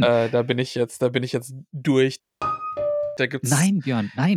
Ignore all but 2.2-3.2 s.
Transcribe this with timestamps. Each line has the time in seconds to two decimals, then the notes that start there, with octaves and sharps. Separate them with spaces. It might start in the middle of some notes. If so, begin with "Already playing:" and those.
2.42 D#6
2.77 D5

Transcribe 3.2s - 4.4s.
Da gibt's. Nein, Björn, nein.